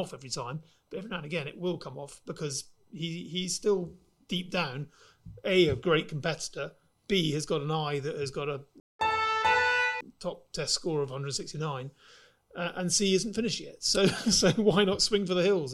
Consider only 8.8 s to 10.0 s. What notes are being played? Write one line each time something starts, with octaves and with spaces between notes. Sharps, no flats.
A4 A5
B4 A5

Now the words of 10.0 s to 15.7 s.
top test score of 169, uh, and C isn't finished yet. So so why not swing for the hills?